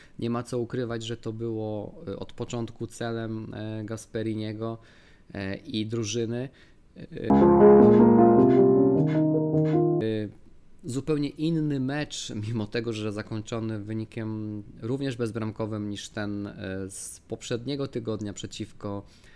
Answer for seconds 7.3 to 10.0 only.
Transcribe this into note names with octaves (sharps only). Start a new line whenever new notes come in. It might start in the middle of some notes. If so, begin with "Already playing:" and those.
Already playing: C#2
F3
G#3
A#2
A#3
F4
C3
G3
C#4
D#3
D#4
A#4
D#3
F4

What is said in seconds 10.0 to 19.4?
zupełnie inny mecz, mimo tego, że zakończony wynikiem również bezbramkowym niż ten z poprzedniego tygodnia przeciwko